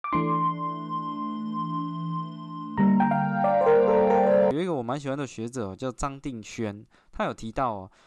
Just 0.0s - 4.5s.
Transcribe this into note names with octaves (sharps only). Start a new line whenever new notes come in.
D6
E3 A3 D4 C6
D3 G3 A#3 A#5
G5
F5
D5
C5
A#4
A4
A#4
C5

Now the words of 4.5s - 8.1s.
有一个我蛮喜欢的学者叫张定轩，他有提到哦，